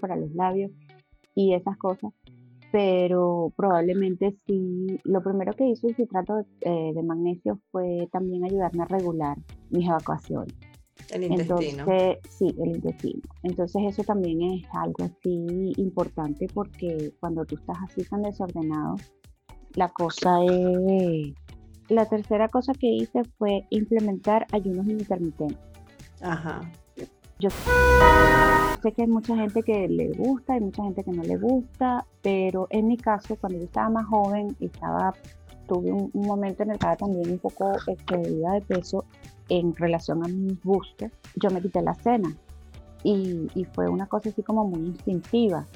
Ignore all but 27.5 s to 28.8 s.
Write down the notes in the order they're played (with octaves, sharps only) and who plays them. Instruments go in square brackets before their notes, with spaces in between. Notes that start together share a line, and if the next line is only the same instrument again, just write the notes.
[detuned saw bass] C2 [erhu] B4
[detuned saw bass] E1 [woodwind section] C3 A#5 [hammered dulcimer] D#4 B5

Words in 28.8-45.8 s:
sé que hay mucha gente que le gusta, hay mucha gente que no le gusta, pero en mi caso, cuando yo estaba más joven, estaba, tuve un, momento en el que estaba también un poco excedida de peso en relación a mis gustos, yo me quité la cena. Y, y, fue una cosa así como muy instintiva,